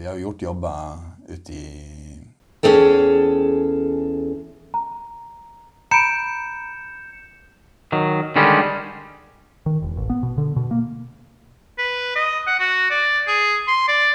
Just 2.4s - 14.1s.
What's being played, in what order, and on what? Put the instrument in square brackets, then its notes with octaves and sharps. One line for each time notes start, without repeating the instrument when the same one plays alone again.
[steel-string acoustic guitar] E2 G#2 C#4 G#4 A4 G5
[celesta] A#5
[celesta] A#5 B5 D7 [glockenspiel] G6 C#7 E7
[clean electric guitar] D#3 F#3
D3 D#3 G3 G#3 C#4
[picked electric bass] D#3
E1
A1
B3
B2
D3
B2
A#3
[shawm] B4
D#5
F#5
F#4
D5
G#4
C6
D5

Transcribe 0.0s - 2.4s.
Vi har jo gjort jobber ute i,